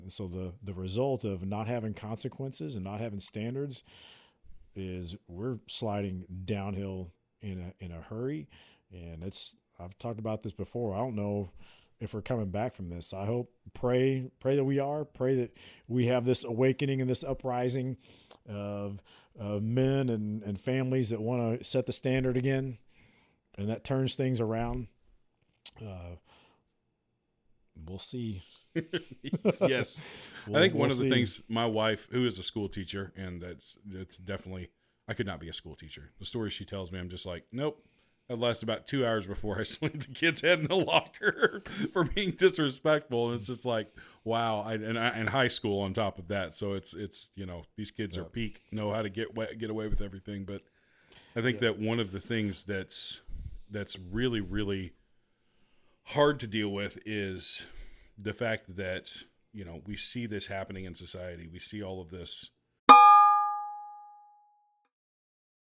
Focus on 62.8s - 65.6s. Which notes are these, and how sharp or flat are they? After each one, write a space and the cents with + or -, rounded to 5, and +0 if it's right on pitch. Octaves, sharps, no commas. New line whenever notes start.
G#5 +0 D#6 -45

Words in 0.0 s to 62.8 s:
And so the the result of not having consequences and not having standards is we're sliding downhill in a in a hurry, and it's I've talked about this before. I don't know if we're coming back from this. I hope, pray, pray that we are. Pray that we have this awakening and this uprising of, of men and, and families that want to set the standard again, and that turns things around. Uh, we'll see. yes, we'll, I think one we'll of the see. things my wife, who is a school teacher, and that's that's definitely I could not be a school teacher. The stories she tells me, I'm just like, nope, it lasted about two hours before I slammed the kid's head in the locker for being disrespectful. And it's just like, wow. I, and, I, and high school on top of that. So it's, it's, you know, these kids are peak, know how to get, get away with everything. But I think yeah. that one of the things that's, that's really, really hard to deal with is the fact that, you know, we see this happening in society. We see all of this,